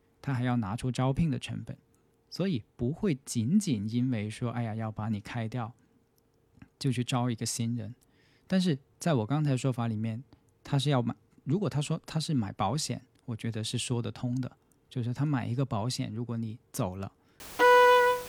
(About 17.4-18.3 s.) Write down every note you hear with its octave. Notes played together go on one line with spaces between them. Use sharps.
B4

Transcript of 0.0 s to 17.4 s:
他还要拿出招聘的成本，所以不会仅仅因为说，哎呀要把你开掉，就去招一个新人。但是在我刚才说法里面，他是要买，如果他说他是买保险，我觉得是说得通的，就是他买一个保险，如果你走了，